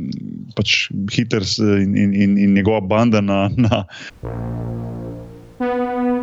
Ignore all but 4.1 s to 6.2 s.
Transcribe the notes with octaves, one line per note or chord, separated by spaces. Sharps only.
A#1
B3